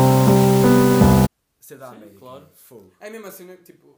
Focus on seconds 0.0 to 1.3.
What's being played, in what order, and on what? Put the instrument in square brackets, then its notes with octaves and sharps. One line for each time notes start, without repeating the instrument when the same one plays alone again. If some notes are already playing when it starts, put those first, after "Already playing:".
Already playing: [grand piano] C3 G3 C4
G3
B3
C2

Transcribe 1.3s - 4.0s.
ser da Sim, América. claro. Fogo. É mesmo assim, né? tipo.